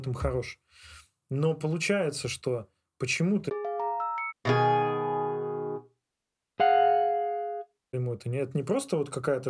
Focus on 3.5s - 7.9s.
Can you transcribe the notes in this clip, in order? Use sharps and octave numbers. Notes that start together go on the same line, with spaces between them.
G#4
F5
A#5
E6
C#7
B2 D#3 G#4
G#4 F5 F#5